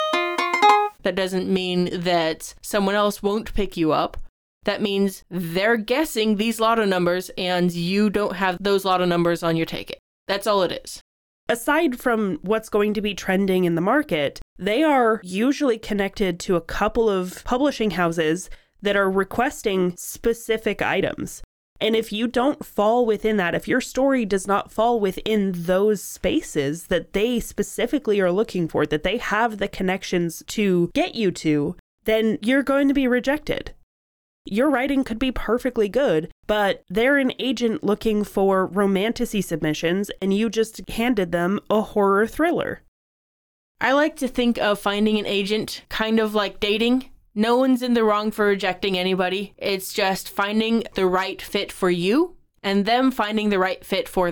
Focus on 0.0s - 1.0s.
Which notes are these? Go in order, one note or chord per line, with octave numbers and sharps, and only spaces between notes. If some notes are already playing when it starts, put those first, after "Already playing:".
Already playing: D#5
F4
F4 C#6
C6
G#4
C6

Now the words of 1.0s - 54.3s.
That doesn't mean that someone else won't pick you up. That means they're guessing these lotto numbers and you don't have those lotto numbers on your ticket. That's all it is. Aside from what's going to be trending in the market, they are usually connected to a couple of publishing houses that are requesting specific items. And if you don't fall within that, if your story does not fall within those spaces that they specifically are looking for, that they have the connections to get you to, then you're going to be rejected. Your writing could be perfectly good, but they're an agent looking for romantasy submissions, and you just handed them a horror thriller. I like to think of finding an agent kind of like dating. No one's in the wrong for rejecting anybody. It's just finding the right fit for you and them finding the right fit for